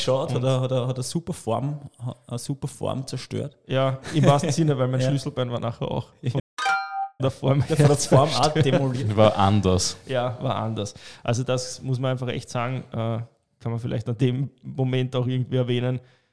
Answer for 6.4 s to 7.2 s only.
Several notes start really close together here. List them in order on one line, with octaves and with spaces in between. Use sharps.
D#6 G6 G5 F6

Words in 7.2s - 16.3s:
der Form Der von der Form auch demoliert. War anders. Ja, war anders. Also das muss man einfach echt sagen, äh, kann man vielleicht an dem Moment auch irgendwie erwähnen.